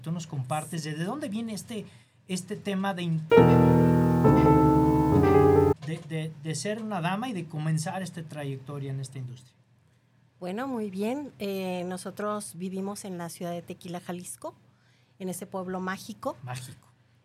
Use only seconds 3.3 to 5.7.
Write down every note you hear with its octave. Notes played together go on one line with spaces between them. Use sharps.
A#4
E2 B2 A4
D2 C3 D#3 A4
A4
F#2 D3 G#4
G4
G#4
G#4
A4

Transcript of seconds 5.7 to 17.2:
de, de, de ser una dama y de comenzar esta trayectoria en esta industria? Bueno, muy bien. Eh, nosotros vivimos en la ciudad de Tequila, Jalisco, en ese pueblo mágico. Mágico.